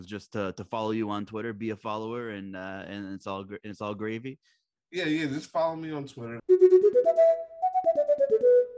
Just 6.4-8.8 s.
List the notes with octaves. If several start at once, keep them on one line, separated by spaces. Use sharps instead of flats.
F#4
F#4
F#4
G#4
B4
E5
E5
F#5
F#5
E5
D5
D5
C#5
A4
B4